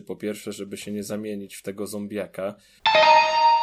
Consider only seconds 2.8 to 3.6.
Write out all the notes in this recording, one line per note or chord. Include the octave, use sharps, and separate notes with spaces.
A5
D#5
A#5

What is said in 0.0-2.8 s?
Po pierwsze, żeby się nie zamienić w tego zombiaka,